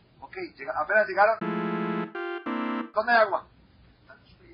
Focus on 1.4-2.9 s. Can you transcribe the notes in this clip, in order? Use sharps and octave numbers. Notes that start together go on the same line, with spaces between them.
F3 G#3 A3 E4
F4 G4
A#3 C4 D4 E4